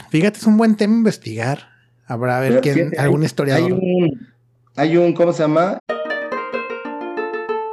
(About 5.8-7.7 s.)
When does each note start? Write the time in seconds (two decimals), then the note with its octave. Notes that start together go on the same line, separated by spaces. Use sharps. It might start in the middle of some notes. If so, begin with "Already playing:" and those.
5.89 A#4 D#5
6.05 D#4 D5
6.21 D#4
6.32 C5
6.37 A#4
6.52 A#4 C5
6.70 A#4
6.85 D4
7.01 F4
7.17 A4
7.33 A4
7.49 A4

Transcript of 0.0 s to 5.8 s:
Fíjate, es un buen tema investigar. Habrá a ver Pero quién, fíjate, algún historiador. Hay un, hay un, ¿cómo se llama?